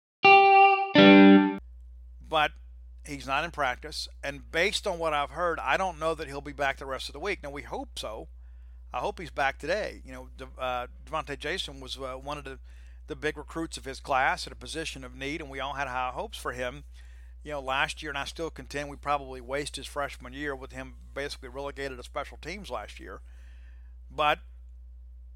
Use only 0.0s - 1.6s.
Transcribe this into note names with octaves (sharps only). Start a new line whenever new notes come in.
G4
G3 D4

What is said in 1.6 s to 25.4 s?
but he's not in practice. And based on what I've heard, I don't know that he'll be back the rest of the week. Now we hope so. I hope he's back today. You know, De- uh, Devonta Jason was uh, one of the, the big recruits of his class at a position of need, and we all had high hopes for him you know, last year, and I still contend we probably wasted his freshman year with him basically relegated to special teams last year. But